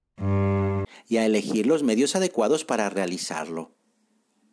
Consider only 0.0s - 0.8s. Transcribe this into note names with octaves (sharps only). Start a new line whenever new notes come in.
G2